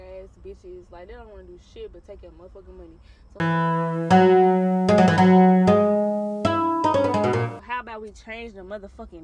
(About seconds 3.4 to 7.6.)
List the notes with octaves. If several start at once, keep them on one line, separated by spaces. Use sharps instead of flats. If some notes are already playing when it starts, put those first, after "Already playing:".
Already playing: E3
F#3
G#3
F#3
E3
F#3
G#3
E4
D#4
C#4
B3
G#3
B2
A#2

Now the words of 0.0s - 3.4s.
ass bitches. Like they don't want to do shit but take your motherfucking money. So